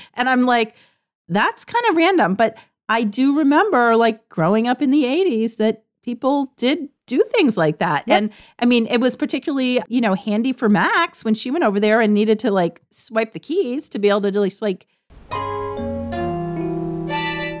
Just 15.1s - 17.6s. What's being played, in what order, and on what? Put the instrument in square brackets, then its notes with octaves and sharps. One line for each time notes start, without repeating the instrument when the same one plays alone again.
[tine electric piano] G2 B5 C6 [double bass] C#4 [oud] G#4 D#5
[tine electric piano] F2 A#3 C#5
[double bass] E3 G3 [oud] F4
[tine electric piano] E4 F#4
[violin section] D5 A5 B6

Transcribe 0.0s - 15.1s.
And I'm like, that's kind of random. But I do remember like growing up in the 80s that people did do things like that. And I mean, it was particularly, you know, handy for Max when she went over there and needed to like swipe the keys to be able to just like,